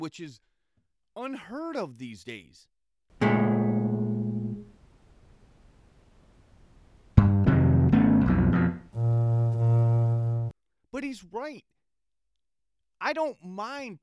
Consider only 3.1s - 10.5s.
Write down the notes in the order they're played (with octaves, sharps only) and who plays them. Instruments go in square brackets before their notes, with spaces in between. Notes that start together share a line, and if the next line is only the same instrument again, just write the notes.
[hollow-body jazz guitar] A#2 G#3 A3
[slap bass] G2
F2 C3 D#3 F#3
G#1 A3 B3 C#4
B1 F2 B2
F2 B2
[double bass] A#2
A#2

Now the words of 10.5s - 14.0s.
But he's right. I don't mind